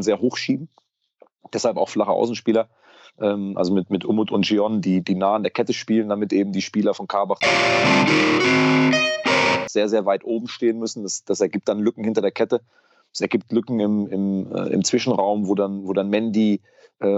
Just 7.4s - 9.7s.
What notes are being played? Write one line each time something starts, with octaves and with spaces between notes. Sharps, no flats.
F4 G4 C#5 D5 F5
D3 G3 A3 C4 D4 F4
D#4 F4 G4 A#4
C4 F#4
D#5
C4 G4 A#4 C5 C#5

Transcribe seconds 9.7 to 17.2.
sehr, sehr weit oben stehen müssen. Das, das ergibt dann Lücken hinter der Kette. Es ergibt Lücken im, im, äh, im Zwischenraum, wo dann, wo dann Mendy äh,